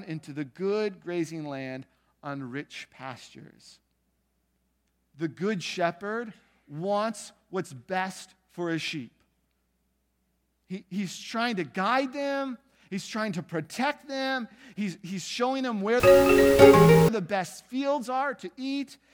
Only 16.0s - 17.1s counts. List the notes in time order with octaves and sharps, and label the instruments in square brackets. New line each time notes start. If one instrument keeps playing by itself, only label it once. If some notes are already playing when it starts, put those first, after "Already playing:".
[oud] C#4 [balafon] F#4 C#5
[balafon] F#4 G#4
C#5
[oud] C#4 G4 G#4
[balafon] E3 [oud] G#3
[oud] A#4